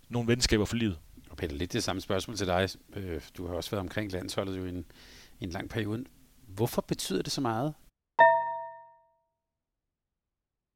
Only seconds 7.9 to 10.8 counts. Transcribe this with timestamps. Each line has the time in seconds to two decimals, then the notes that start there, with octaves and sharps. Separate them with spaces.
8.19 E5 A#5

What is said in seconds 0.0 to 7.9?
nogle venskaber for livet. Og Peter, lidt det samme spørgsmål til dig. Øh, du har også været omkring landsholdet jo i en, en lang periode. Hvorfor betyder det så meget